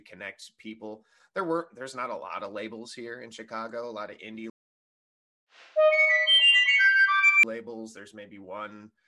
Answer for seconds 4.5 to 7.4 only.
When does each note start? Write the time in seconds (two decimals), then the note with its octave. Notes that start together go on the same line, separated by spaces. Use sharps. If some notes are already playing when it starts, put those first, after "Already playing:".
5.77 D#5
5.91 C#7
6.09 B6
6.27 G7
6.40 F7
6.54 B6
6.67 C#7
6.79 G6
6.94 G6
7.07 D6
7.22 D7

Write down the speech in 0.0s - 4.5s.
connect people. There were there's not a lot of labels here in Chicago, a lot of indie